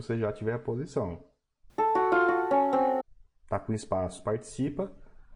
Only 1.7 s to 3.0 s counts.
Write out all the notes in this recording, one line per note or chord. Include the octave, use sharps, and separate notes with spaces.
A4
F#4
F4
F#4
C#4
C4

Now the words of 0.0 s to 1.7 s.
você já tiver a posição.